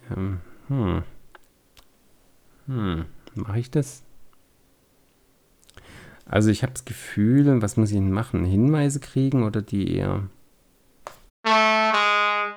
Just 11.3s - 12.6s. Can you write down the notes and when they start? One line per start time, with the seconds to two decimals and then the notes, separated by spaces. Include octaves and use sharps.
11.45 A3
11.93 G#3